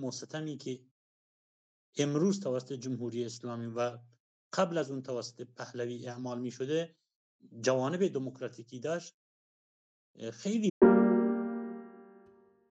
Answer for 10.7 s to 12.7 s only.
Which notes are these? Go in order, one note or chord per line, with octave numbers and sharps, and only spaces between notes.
G3 A#3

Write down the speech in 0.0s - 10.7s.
و ستمی که امروز توسط جمهوری اسلامی و قبل از اون توسط پهلوی اعمال می شده جوانب دموکراتیکی داشت خیلی